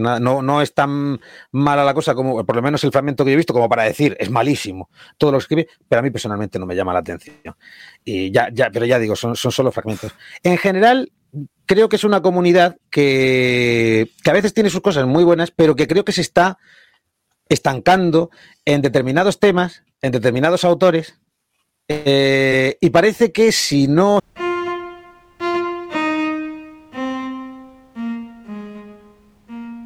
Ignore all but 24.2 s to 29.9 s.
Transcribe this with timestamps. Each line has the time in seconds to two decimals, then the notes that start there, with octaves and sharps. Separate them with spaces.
24.38 F4
25.40 F4
25.91 D#4
26.94 C4
27.96 A#3
28.47 G#3
29.49 A#3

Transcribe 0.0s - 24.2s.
nada. No, no es tan mala la cosa como, por lo menos el fragmento que he visto, como para decir, es malísimo. Todo lo que escribe, pero a mí personalmente no me llama la atención. Y ya, ya, pero ya digo, son, son solo fragmentos. En general, creo que es una comunidad que, que a veces tiene sus cosas muy buenas, pero que creo que se está estancando en determinados temas, en determinados autores eh, y parece que si no